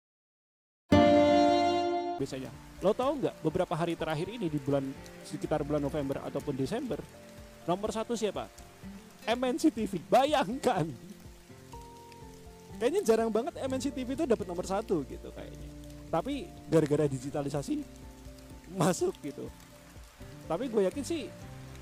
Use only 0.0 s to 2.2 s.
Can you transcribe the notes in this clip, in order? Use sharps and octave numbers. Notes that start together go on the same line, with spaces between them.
D4 F4 F5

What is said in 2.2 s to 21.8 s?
biasanya. Lo tahu nggak beberapa hari terakhir ini di bulan sekitar bulan November ataupun Desember, nomor satu siapa? MNC TV. Bayangkan. Kayaknya jarang banget MNC TV itu dapat nomor satu gitu kayaknya. Tapi gara-gara digitalisasi masuk gitu. Tapi gue yakin sih